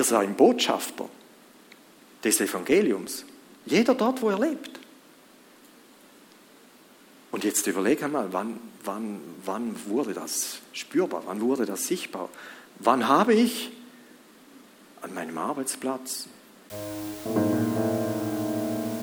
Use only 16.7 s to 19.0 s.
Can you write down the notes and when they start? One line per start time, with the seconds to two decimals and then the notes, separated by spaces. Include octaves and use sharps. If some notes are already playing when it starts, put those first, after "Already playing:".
Already playing: G#2
17.25 A2
17.29 A#2
17.36 G#2
17.41 A2
17.52 A#2
17.75 A2